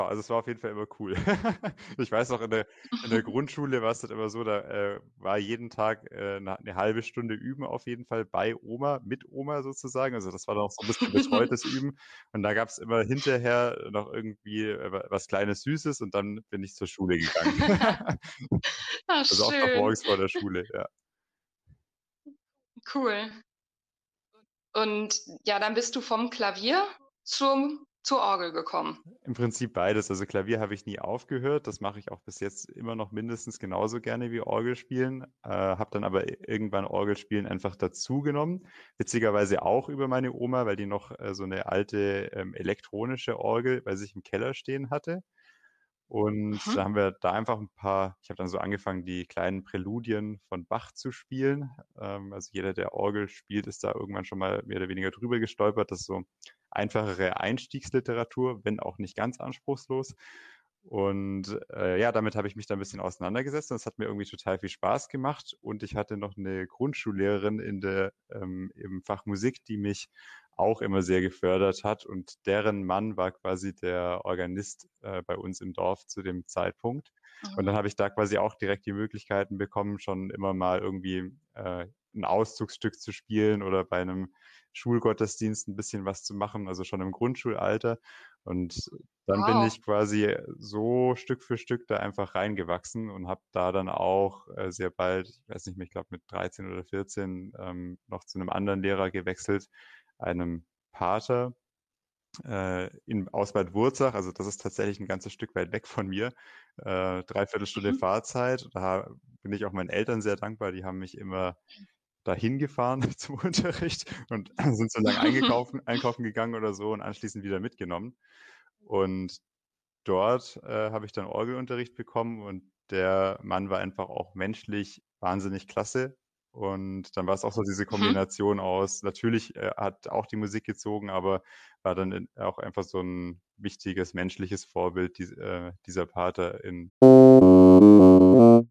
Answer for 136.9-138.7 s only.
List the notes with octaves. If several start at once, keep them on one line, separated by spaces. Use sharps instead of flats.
C3
F#2
G#2
F#2
F#2
C3
A#2